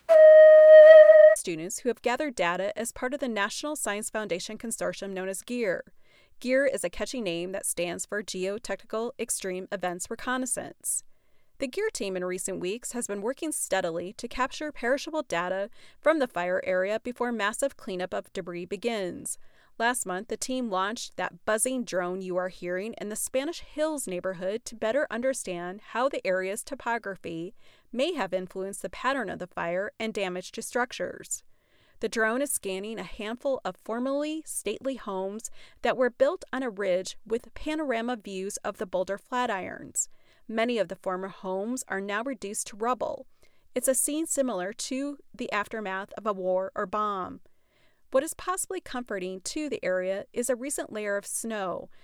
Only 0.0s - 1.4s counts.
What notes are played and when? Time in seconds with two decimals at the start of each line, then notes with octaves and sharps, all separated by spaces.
0.09 E5
0.14 D#5